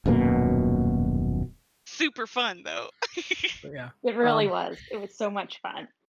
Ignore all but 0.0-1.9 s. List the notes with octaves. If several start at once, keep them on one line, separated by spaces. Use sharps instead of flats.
D#1 F#2 B2 A#3